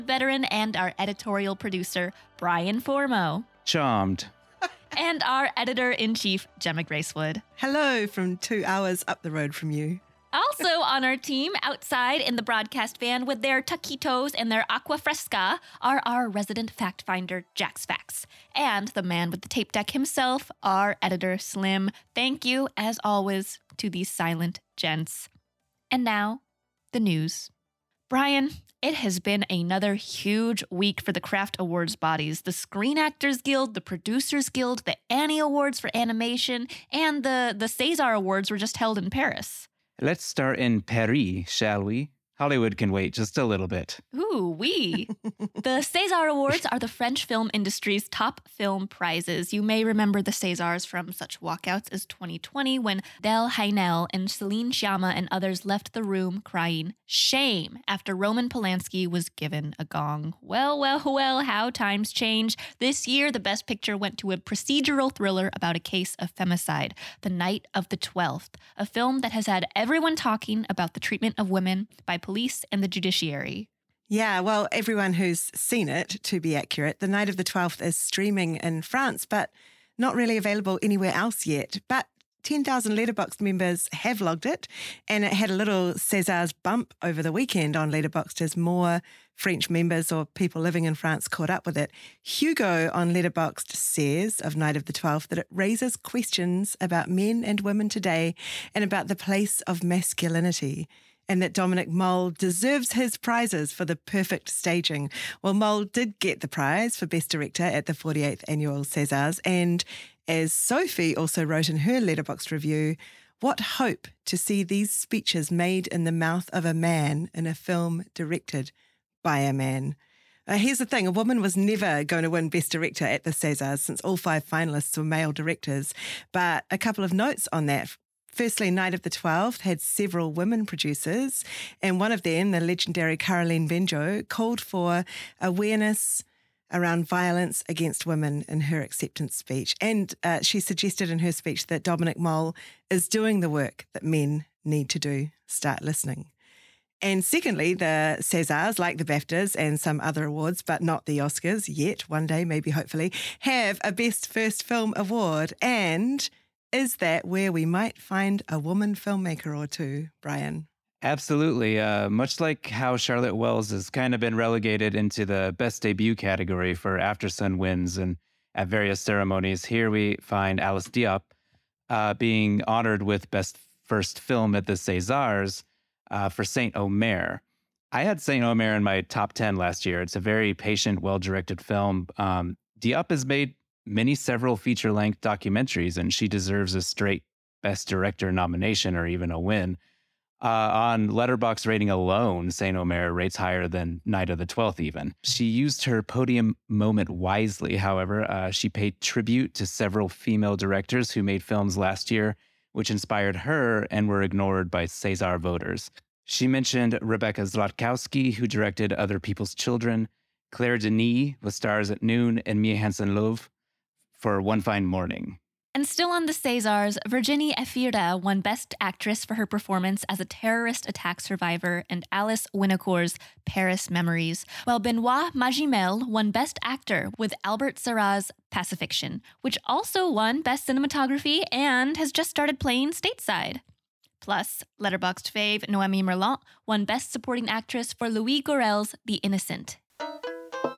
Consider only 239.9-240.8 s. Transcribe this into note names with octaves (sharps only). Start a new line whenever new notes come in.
D4 D#4 E5
E4 B4
E3 C5
E6